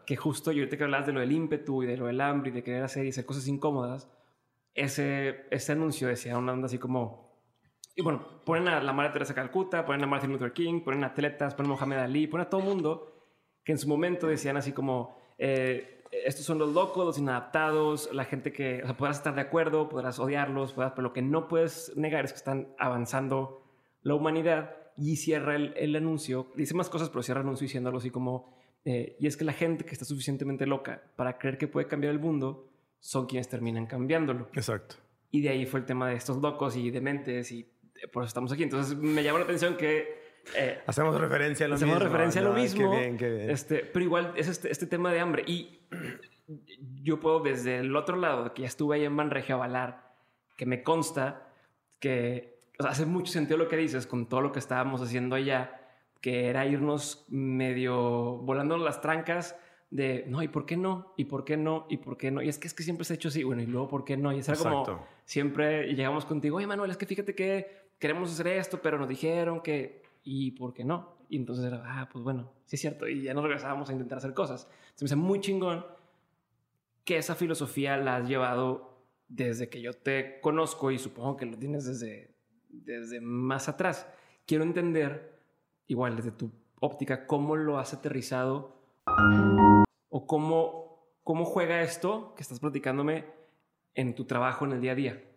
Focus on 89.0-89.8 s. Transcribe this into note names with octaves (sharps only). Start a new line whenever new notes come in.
D#6
G#2 F6
G3
G#2 A#5